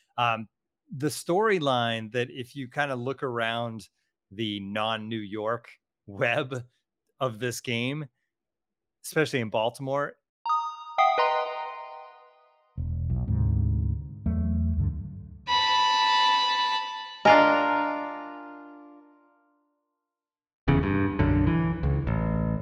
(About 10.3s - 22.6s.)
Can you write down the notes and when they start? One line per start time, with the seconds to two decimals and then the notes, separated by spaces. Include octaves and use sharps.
10.46 A#5 D#6
10.98 E5 F#5 G5 D#6 C7
11.18 B4 D#5 G5 A#5 C6
12.77 E1
13.10 B1
13.27 D2 G#2 C3
14.26 E2 F#3 A3
14.77 D2 G2 D3
15.49 A5 B5
17.25 D4 F4 A#4 D#5 G#5 A#5
20.68 F1 E2 C#3
20.83 G2
21.19 B1 F#2 D3
21.47 E3
21.83 C#2
22.07 A1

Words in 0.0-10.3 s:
Um, the storyline that if you kind of look around the non New York web of this game, especially in Baltimore,